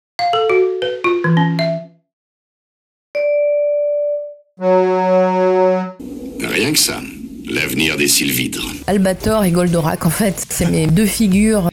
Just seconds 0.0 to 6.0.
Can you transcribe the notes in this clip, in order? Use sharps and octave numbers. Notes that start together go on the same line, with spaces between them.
F5
A4
F#4
B4
F4
E3
C#4
E5
D5
F#3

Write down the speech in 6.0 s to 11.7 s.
Rien que ça. L'avenir des Sylvidres. Albator et Goldorak, en fait, c'est mes deux figures.